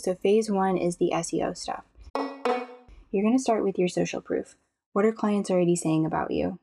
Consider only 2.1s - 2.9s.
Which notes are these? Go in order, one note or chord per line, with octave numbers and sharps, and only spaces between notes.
C#4
B3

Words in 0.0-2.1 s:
So, phase one is the SEO stuff.